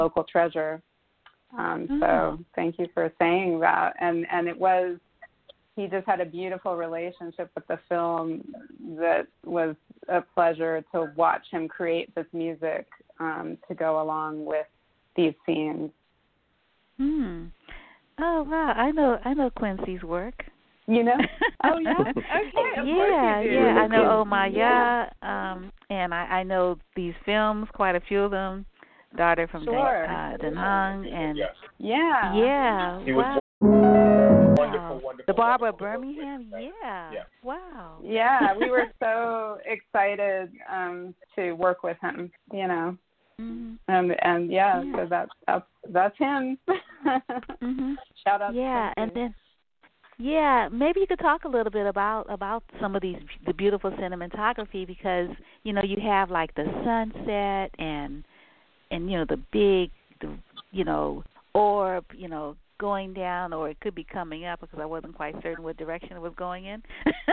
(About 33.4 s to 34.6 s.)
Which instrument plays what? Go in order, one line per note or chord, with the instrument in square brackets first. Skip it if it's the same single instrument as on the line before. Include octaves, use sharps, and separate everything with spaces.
[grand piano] C#2 C#3 G#3 B3
E5
F#5
E5
D#5
C#5
G#1 G#2 E3 B3